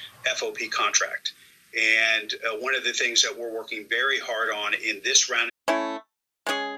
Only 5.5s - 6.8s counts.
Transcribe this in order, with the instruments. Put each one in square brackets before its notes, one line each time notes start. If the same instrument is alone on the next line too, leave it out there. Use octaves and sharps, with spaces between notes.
[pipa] A3 C#4 E4
G#3 C#4 G#4